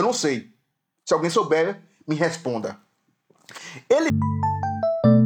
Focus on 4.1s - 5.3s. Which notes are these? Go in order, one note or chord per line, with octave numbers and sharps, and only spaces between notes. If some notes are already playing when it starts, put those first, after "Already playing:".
Already playing: G2 D3 A3
B5
A5
G5
E5
B2 A3 D5